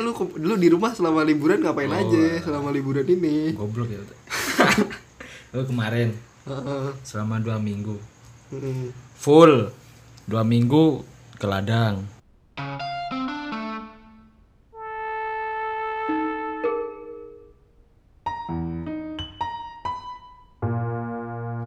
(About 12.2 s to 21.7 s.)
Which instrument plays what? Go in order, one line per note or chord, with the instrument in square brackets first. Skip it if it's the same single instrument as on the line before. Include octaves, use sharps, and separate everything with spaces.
[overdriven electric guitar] C#3
F5
C4
D4
A3
[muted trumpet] A4
[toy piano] D#4
G#4 A#4
[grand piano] A#5
E2
D#4
F#7
A#5
B5
[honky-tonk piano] A#2